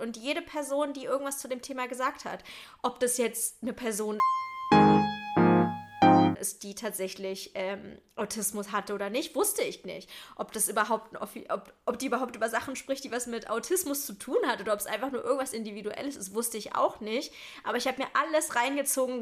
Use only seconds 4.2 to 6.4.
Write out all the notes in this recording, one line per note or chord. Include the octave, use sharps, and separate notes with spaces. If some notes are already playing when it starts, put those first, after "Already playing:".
Already playing: C6
F2 D#3 G#3 G#5
G#2 F3 A#3
G#2 F3 C4 D#4 G5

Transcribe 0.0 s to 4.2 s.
und jede Person, die irgendwas zu dem Thema gesagt hat. Ob das jetzt eine Person